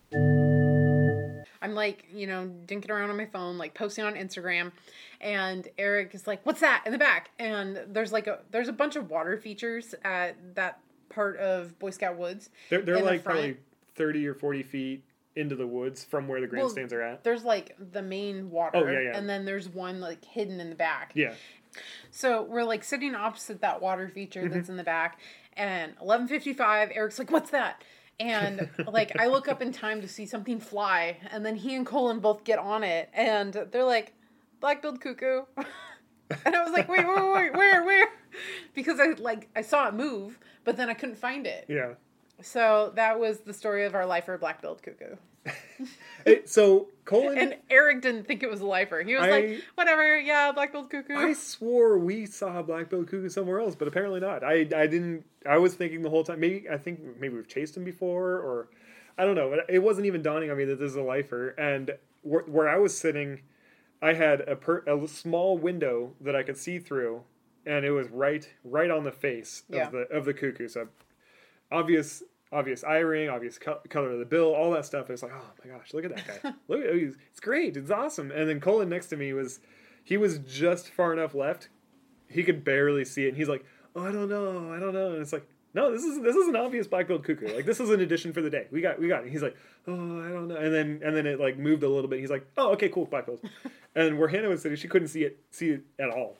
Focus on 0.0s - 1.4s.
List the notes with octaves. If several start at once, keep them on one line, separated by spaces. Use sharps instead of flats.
G#2 D3 B3 D5